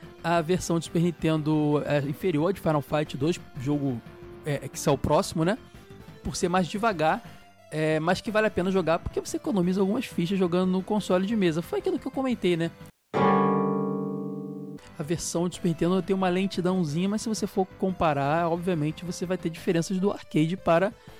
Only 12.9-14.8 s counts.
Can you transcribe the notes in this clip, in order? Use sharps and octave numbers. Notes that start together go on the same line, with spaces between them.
D3 D#3 G3 C#4